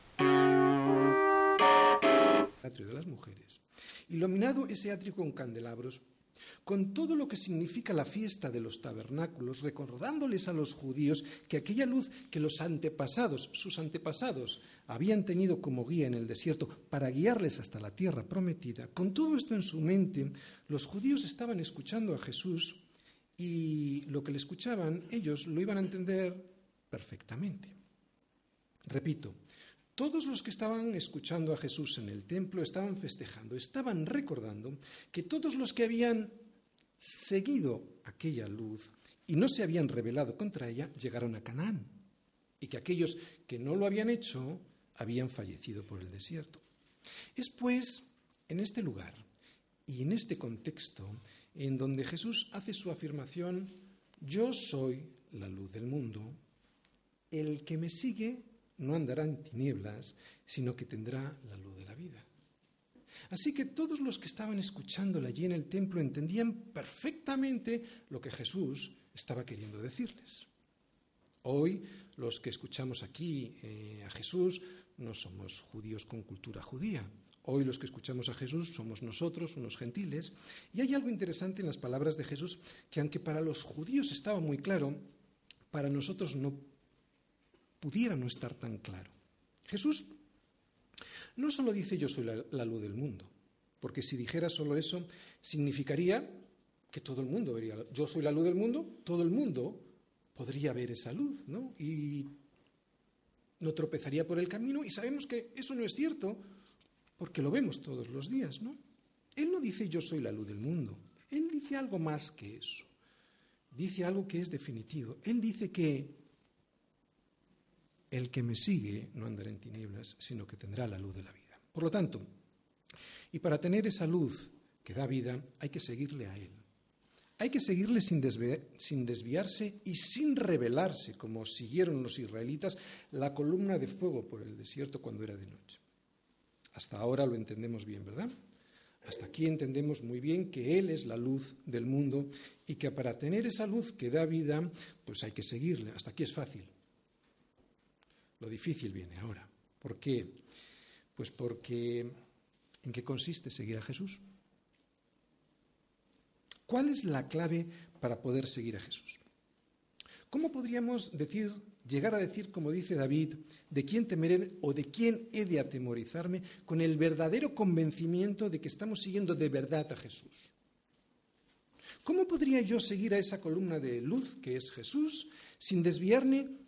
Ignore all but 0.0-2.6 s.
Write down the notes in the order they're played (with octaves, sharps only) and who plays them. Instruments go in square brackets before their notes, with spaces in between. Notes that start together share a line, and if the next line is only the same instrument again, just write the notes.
[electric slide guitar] C#3 [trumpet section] F#4
[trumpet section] D#4 G4
[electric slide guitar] G#4 D#5 F#5 [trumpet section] C#5 A#5 D6
[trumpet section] C#4 E5 [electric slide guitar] D#4 G4 G#4